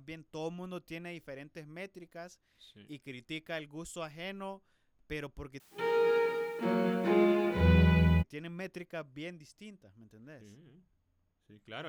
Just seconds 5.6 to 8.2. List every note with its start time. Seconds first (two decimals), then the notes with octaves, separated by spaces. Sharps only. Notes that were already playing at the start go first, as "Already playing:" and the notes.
5.75 G#4 A#4
6.59 F#3 A#3
7.04 G#3 F4
7.53 E2 F#3 G#3 B4